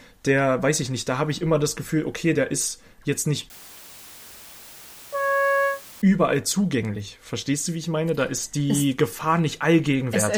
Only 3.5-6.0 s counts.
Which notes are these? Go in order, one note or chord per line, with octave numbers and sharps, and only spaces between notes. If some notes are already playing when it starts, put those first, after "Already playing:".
C#5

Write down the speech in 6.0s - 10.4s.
überall zugänglich. Verstehst du, wie ich meine? Da ist die Gefahr nicht Es, allgegenwärtig.